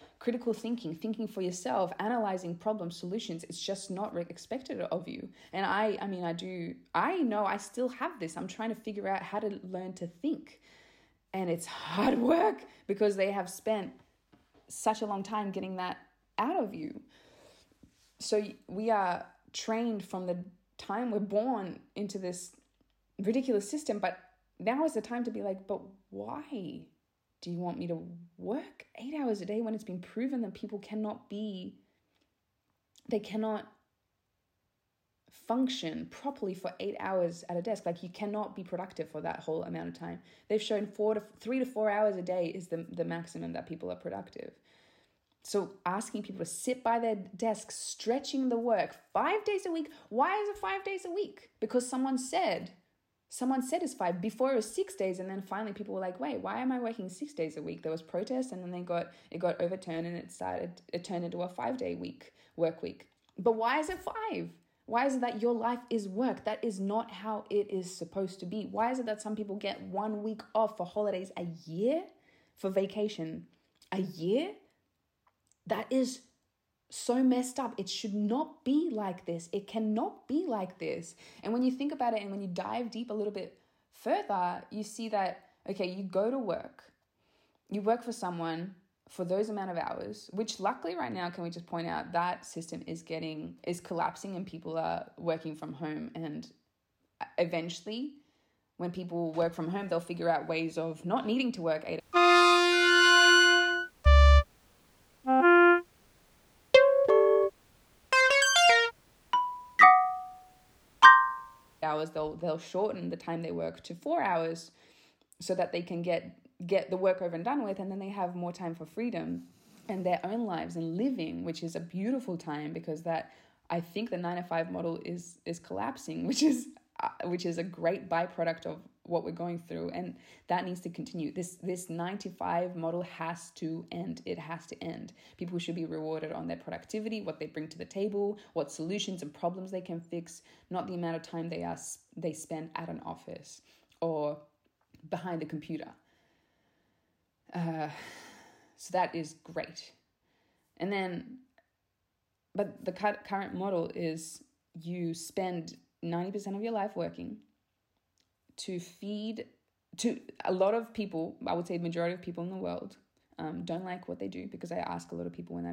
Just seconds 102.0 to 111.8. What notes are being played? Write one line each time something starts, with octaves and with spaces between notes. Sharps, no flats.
F4 D#6
F#6
C#2 D5
C4
F4
C5 C#5
G4 A4 D5 C#6
C5
C#5
G6
F5
A#4
B5
F#5 D6 D#6 A#6 B6
A#5 C6 D6 G6 A#6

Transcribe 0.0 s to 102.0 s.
Critical thinking, thinking for yourself, analyzing problem solutions, it's just not expected of you. And I, I mean, I do, I know I still have this. I'm trying to figure out how to learn to think. And it's hard work because they have spent such a long time getting that out of you. So we are trained from the time we're born into this ridiculous system, but now is the time to be like, but why do you want me to work eight hours a day when it's been proven that people cannot be, they cannot function properly for eight hours at a desk. Like you cannot be productive for that whole amount of time. They've shown four to three to four hours a day is the, the maximum that people are productive. So asking people to sit by their desks, stretching the work five days a week. Why is it five days a week? Because someone said someone five before it was six days and then finally people were like wait why am i working six days a week? There was protest and then they got it got overturned and it started it turned into a five day week work week. But why is it five? Why is it that your life is work? That is not how it is supposed to be. Why is it that some people get one week off for holidays a year? For vacation a year? That is so messed up. It should not be like this. It cannot be like this. And when you think about it and when you dive deep a little bit further, you see that, okay, you go to work, you work for someone for those amount of hours, which luckily right now, can we just point out that system is getting, is collapsing and people are working from home. And eventually, when people work from home, they'll figure out ways of not needing to work eight